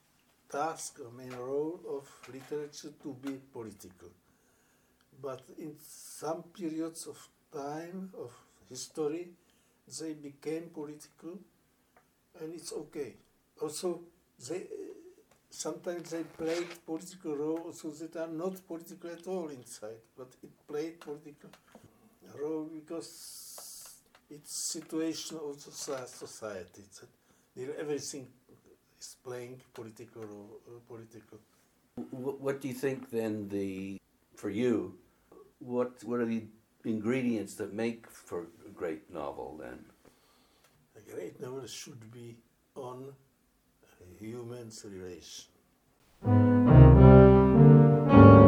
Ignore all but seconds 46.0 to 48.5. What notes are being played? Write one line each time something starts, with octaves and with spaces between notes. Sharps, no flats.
G#2 B3
C#2 C3 D#3
C3 G3
D3 A#3
D2 G#2 D3 G3 A#3 C#4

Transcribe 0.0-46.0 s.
task or main role of literature to be political. But in some periods of time, of history, they became political and it's okay. Also, they, sometimes they played political roles so that are not political at all inside, but it played political role because it's situation of the society. It's everything is playing political uh, political. What do you think then? The for you, what what are the ingredients that make for a great novel then? A great novel should be on human's relation.